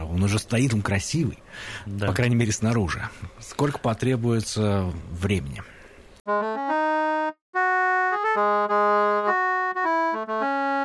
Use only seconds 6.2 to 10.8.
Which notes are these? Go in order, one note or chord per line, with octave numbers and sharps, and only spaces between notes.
G#3
A3
C#4
D#4
F#4
G#4
A4
G#3 G#4
G#3 G#4
F#4
F#4
E4
A3
A3
C#4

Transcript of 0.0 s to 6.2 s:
Он уже стоит, он красивый, да. по крайней мере, снаружи. Сколько потребуется времени?